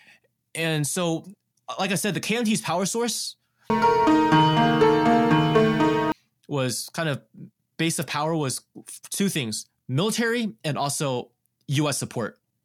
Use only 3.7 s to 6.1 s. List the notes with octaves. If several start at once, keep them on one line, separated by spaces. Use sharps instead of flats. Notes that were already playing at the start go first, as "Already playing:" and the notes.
Already playing: A3 A#4
A#4
D#4
D#3
A#3
A4
A#3
D#3
A3
D#4